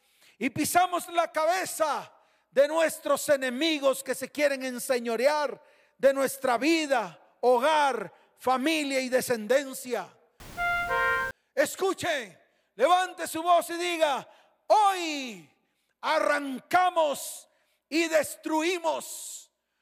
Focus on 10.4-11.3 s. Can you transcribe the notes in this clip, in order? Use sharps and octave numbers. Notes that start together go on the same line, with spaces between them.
F5
A#4 C5